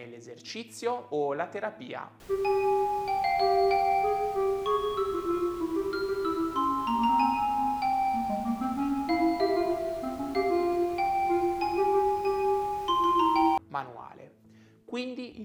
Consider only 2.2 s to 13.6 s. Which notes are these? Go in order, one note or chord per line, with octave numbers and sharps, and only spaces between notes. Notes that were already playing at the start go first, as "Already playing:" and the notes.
G4
G4 G#5
G5
F5
G4 F5
G5
G#4
G4
G#4 C#6
G4 E6
F4
F4
E4
G4
G4 F6
G4
E4 E6
C#4 C6
A#3 A#5
A#3
A#5
C4
C4 G#5
C4
G5
A#3
G#3
A#3
C4
C#4
E4 F5
G4 E5
F4
C4
C#4
G4 F5
F4
G5
F4
F4 G#5
G4
G4
G4 G#5
F4 C6
F4 C6
E4 A#5
G5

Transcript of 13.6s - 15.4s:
manuale. Quindi i